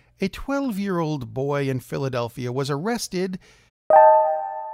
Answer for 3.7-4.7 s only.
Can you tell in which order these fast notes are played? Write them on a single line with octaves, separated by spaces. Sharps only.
D#5 G5 A5